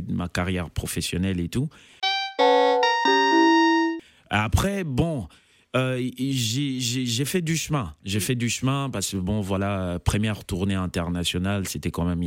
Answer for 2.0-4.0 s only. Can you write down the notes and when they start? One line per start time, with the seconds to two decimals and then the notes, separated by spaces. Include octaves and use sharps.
2.03 G5
2.39 C#4 B4 F#5 A5
2.83 A#5
3.05 C#4 G4 A#5
3.32 E4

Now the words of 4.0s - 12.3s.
Après, bon, euh, j'ai fait du chemin. J'ai fait du chemin parce que, bon, voilà, première tournée internationale, c'était quand même il